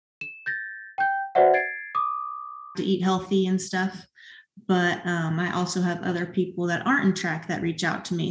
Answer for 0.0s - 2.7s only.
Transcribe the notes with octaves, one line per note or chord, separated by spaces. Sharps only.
E7
G6 A6 A#6
G5 G6
F#4 B4 C5 D5 E5 F#5
G#6 A6 C7 D7
D6 D#6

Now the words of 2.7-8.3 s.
to eat healthy and stuff but um, i also have other people that aren't in track that reach out to me